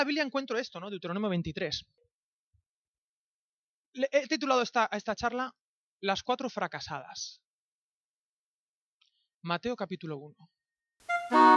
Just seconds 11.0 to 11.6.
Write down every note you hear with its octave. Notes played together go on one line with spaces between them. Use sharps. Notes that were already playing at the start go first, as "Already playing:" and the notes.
F5
B3 D#4 F#4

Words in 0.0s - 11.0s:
Biblia encuentro esto, ¿no? Deuteronomio 23. Le, he titulado esta, a esta charla Las cuatro fracasadas. Mateo capítulo 1.